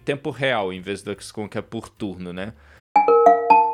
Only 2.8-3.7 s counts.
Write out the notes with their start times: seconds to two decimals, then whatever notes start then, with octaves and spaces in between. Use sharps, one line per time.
2.96 G#5
3.08 A#4
3.26 F5
3.50 A5